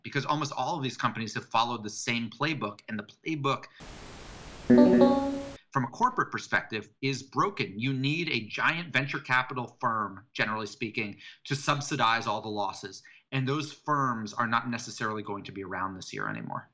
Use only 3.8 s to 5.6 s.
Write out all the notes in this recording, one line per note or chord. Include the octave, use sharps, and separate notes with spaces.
B2
D4
F#3
B2
C#4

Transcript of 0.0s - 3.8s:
because almost all of these companies have followed the same playbook and the playbook